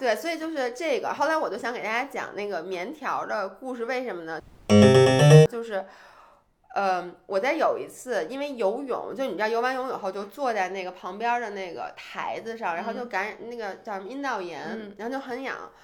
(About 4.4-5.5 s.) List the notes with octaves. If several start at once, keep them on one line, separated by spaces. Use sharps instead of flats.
G#2
C3
C3
C3
D3
D#3